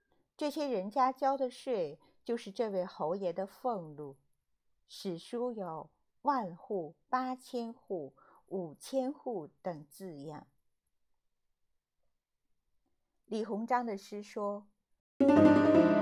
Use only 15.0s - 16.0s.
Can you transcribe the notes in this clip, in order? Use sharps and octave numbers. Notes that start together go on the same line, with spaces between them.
C#4
D4
G#2 F3 D#4
D4
D4
D#4
F3 E4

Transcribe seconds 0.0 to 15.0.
这些人家交的税就是这位侯爷的俸禄。史书有万户、八千户、五千户等字样。李鸿章的诗说